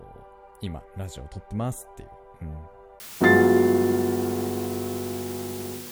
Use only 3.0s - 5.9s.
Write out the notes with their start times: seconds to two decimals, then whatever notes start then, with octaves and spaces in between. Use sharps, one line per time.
3.21 G1 F#3 G#3 F4 A6 C7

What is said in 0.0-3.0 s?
う、今、ラジオを撮ってますっていう、うん。